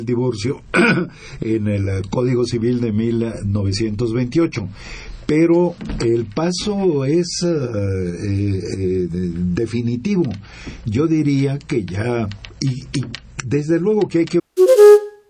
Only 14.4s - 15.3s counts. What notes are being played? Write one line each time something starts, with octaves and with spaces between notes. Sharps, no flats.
F#4
C5
G#4